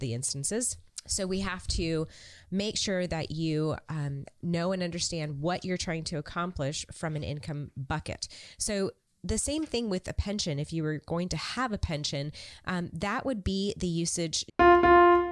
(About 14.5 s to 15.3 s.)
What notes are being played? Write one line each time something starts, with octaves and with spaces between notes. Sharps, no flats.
F4
F4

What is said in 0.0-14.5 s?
the instances. So we have to make sure that you um, know and understand what you're trying to accomplish from an income bucket. So the same thing with a pension. If you were going to have a pension, um, that would be the usage.